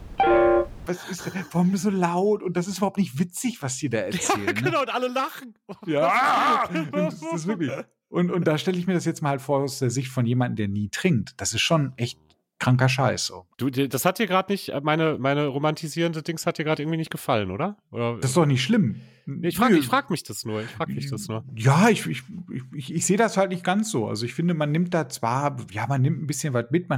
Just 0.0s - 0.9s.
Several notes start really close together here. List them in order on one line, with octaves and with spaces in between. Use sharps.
G5 A#4 F4 D5 C#5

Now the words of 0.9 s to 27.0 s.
Was ist, warum so laut? Und das ist überhaupt nicht witzig, was die da erzählen. Ne? genau, und alle lachen. Ja, und das ist wirklich. Und, und da stelle ich mir das jetzt mal halt vor aus der Sicht von jemandem, der nie trinkt. Das ist schon echt kranker Scheiß. So. Du, das hat dir gerade nicht, meine, meine romantisierende Dings hat dir gerade irgendwie nicht gefallen, oder? oder Das ist doch nicht schlimm. Ich frage ich frag mich das nur. Ich frage mich das nur. Ja, ich, ich, ich, ich sehe das halt nicht ganz so. Also ich finde, man nimmt da zwar, ja, man nimmt ein bisschen was mit, man